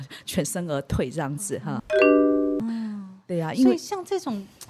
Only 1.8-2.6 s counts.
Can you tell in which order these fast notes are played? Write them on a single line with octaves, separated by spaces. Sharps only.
D#5 G4 F#4 B4 D4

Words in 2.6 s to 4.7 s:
嗯、对呀、啊，因为像这种